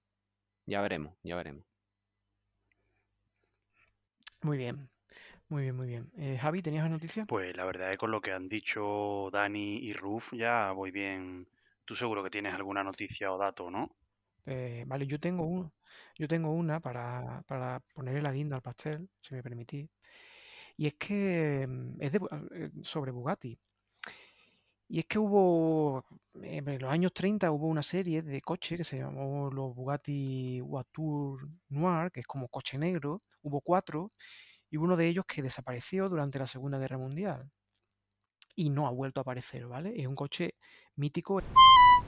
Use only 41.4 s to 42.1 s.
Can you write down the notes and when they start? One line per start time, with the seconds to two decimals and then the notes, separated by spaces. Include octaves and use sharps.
41.56 C6
41.76 B5